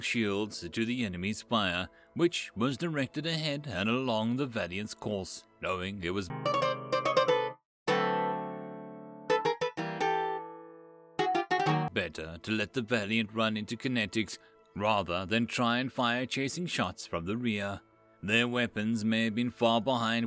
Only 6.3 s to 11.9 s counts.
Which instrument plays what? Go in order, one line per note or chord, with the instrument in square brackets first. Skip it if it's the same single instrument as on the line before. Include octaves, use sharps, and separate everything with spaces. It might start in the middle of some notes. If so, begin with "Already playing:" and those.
Already playing: [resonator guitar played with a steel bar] C3 D#3 G#3
D5
C#5
C5 D5
C5 D5
C#5 D#5
C5 D5
A4 B4
D3 F#3 A3 C4 A4 B4
A4 B4
G#4 A#4
A4 B4
E3 G3 A#3
G4 A4
F#4 G#4
F4 G4
F#4 G#4
G4
D#3 F#3 A#3 F#4 G#4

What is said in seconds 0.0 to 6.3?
shields to the enemy's fire, which was directed ahead and along the Valiant's course, knowing it was